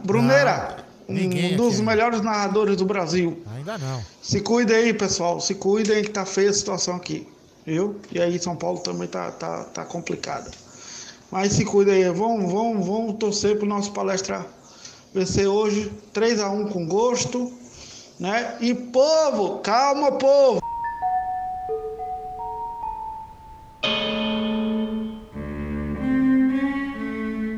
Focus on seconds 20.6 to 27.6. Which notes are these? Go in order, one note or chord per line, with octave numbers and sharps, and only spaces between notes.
A#5
A6
F#5
A4
F#5
A#5
A5
A3 G#4 A4 C#5 D#5
D2
C4
C#4
A3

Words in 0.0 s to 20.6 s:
Bruneira? Ninguém um dos aqui. melhores narradores do Brasil. Ainda não. Se cuidem aí, pessoal. Se cuidem que tá feia a situação aqui. Viu? E aí São Paulo também tá, tá, tá complicada. Mas se cuidem aí. Vamos, vamos, vamos torcer pro nosso palestra vencer hoje 3 a 1 com gosto. Né? E povo, calma, povo.